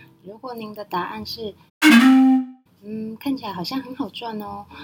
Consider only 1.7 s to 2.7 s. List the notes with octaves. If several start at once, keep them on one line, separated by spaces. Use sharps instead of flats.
D#4
A#3
C4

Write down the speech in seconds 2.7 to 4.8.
嗯，看起来好像很好赚哦，